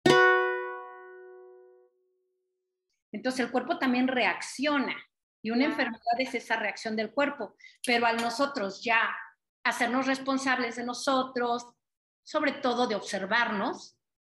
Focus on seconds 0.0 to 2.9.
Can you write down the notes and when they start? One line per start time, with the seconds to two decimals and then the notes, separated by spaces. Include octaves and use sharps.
0.06 F#4 B4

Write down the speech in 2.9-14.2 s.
Entonces el cuerpo también reacciona y una enfermedad es esa reacción del cuerpo, pero al nosotros ya hacernos responsables de nosotros, sobre todo de observarnos,